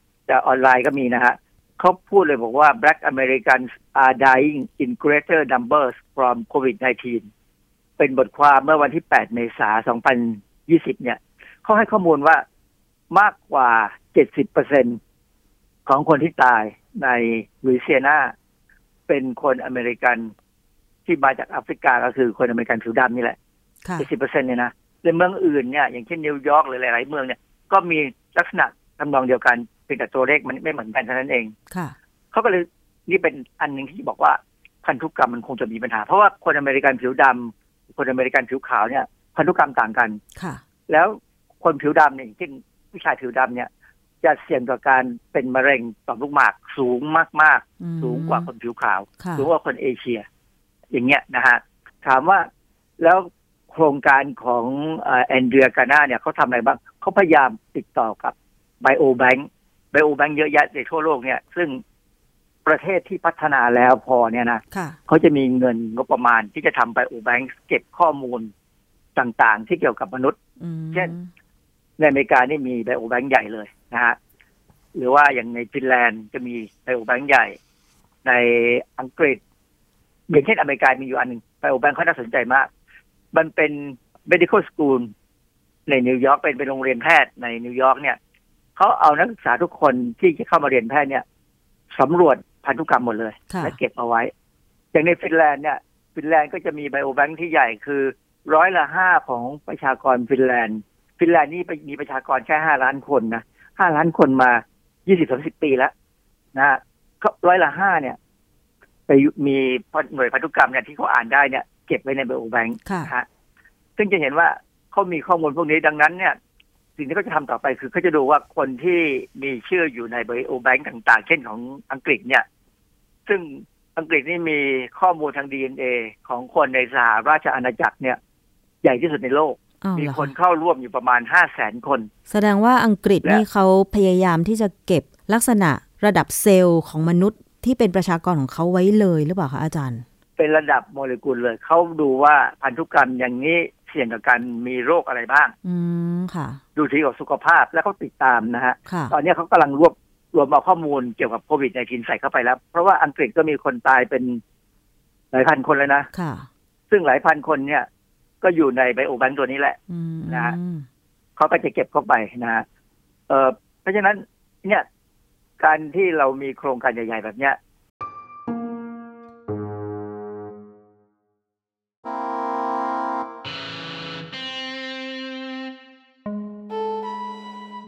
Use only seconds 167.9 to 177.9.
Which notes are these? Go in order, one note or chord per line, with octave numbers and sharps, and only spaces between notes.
D6
A#3
G#2
A#3 C4 E4 A#4
C#3 E3
C4
G#3
A4
B5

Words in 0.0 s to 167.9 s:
แต่ออนไลน์ก็มีนะฮะ เขาพูดเลยบอกว่า black Americans are dying in greater numbers from COVID-19 เป็นบทความเมื่อวันที่ 8 เมษายน 2020 เนี่ย เขาให้ข้อมูลว่ามากกว่า70%ของคนที่ตายในลุยเซียนาเป็นคนอเมริกันที่มาจากแอฟริกาก็คือคนอเมริกันผิวดำนี่แหละค่ะเจ็ดสิบเปอร์เซ็นต์เนี่ยนะในเมืองอื่นเนี่ยอย่างเช่นนิวยอร์กหรือหลาย ๆ เมืองเนี่ยก็มีลักษณะทำนองเดียวกันเพียงแต่ตัวเลขมันไม่เหมือนกันเท่านั้นเองค่ะเขาก็เลยนี่เป็นอันหนึ่งที่บอกว่าพันธุกรรมมันคงจะมีปัญหา เพราะว่าคนอเมริกันผิวดำคนอเมริกันผิวขาวเนี่ย พันธุกรรมต่างกันค่ะแล้วคนผิวดำเนี่ยอย่างเช่นผู้ชายผิวดำเนี่ยจะเสี่ยงต่อการเป็นมะเร็งต่อมลูกหมากสูงมากอืมๆสูงกว่าคนผิวขาวค่ะสูงกว่าคนเอเชียอย่างเงี้ยนะฮะถามว่าแล้วโครงการของแอนเดรียกาน่าเนี่ยเขาทำอะไรบ้างเขาพยายามติดต่อกับไบโอแบงค์ไบโอแบงค์เยอะแยะในทั่วโลกเนี่ย ซึ่ง ประเทศที่พัฒนาแล้วพอเนี่ยนะค่ะเขาจะมีเงินงบประมาณที่จะทำ biobank เก็บข้อมูล ต่างๆ ที่เกี่ยวกับมนุษย์อืมเช่น ในอเมริกานี่มี biobank ใหญ่เลย นะฮะ หรือว่าอย่างในฟินแลนด์จะมี biobank ใหญ่ ในอังกฤษ อย่างเช่นอเมริกามีอยู่อันหนึ่ง biobank เขาน่าสนใจมาก มันเป็น medical school ในนิวยอร์กเป็นเป็นโรงเรียนแพทย์ในนิวยอร์กเนี่ยเขาเอานักศึกษาทุกคนที่จะเข้ามาเรียนแพทย์เนี่ยสำรวจพันธุกรรมหมดเลยค่ะและเก็บเอาไว้อย่างในฟินแลนด์เนี่ย ฟินแลนด์ก็จะมี biobank ที่ใหญ่คือ ร้อยละห้าของประชากรฟินแลนด์ฟินแลนด์นี่มีประชากรแค่ห้าล้านคนนะห้าล้านคนมายี่สิบสามสิบปีแล้วนะฮะเขาร้อยละห้าเนี่ยไปมี หน่วยพันธุกรรมเนี่ยที่เขาอ่านได้เนี่ย เก็บไว้ใน biobank ค่ะนะฮะ ซึ่งจะเห็นว่าเขามีข้อมูลพวกนี้ดังนั้นเนี่ยสิ่งที่เขาจะทำต่อไปคือเขาจะดูว่าคนที่มีชื่ออยู่ในไบโอแบงค์ต่าง ๆ เช่นของอังกฤษเนี่ยซึ่งอังกฤษนี่มี ข้อมูลทาง DNA ของคนในสหราชอาณาจักรเนี่ยใหญ่ที่สุดในโลกอ้าวมีเหรอคนเข้าร่วมอยู่ประมาณห้าแสนคนแสดงว่าอังกฤษและนี่เขาพยายามที่จะเก็บลักษณะระดับเซลล์ของมนุษย์ที่เป็นประชากรของเขาไว้เลยหรือเปล่าคะอาจารย์เป็นระดับโมเลกุลเลยเขาดูว่าพันธุกรรมอย่างนี้เสี่ยงกับการมีโรคอะไรบ้าง อืมค่ะ ดูทีกับสุขภาพแล้วเขาติดตามนะฮะค่ะตอนนี้เขากำลังรวบ รวมเอาข้อมูลเกี่ยวกับโควิด -19 ใส่เข้าไปแล้ว เพราะว่าอังกฤษก็มีคนตายเป็น หลายพันคนเลยนะค่ะซึ่งหลายพันคนเนี่ยก็อยู่ในไบโอแบงค์ตัวนี้แหละอืมนะฮะเขาก็จะเก็บเข้าไปนะฮะเอ่อเพราะฉะนั้นเนี่ยการที่เรามีโครงการใหญ่ๆแบบเนี้ย